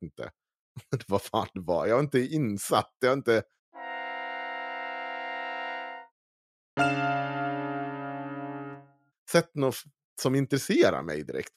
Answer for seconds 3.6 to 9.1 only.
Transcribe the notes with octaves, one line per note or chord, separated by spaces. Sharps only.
C4 E4 B4 F5 F#5 A#5
C#3 D4 F5 F6 E7